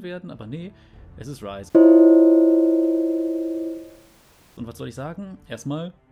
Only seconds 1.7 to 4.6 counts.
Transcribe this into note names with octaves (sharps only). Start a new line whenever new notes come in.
E4 F4 C5 C#5 D#5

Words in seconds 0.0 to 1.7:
werden, aber nee, es ist Rise.